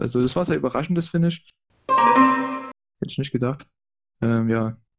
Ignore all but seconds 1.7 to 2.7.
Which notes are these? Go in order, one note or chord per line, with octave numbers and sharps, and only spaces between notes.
C5
A#3
B4
C4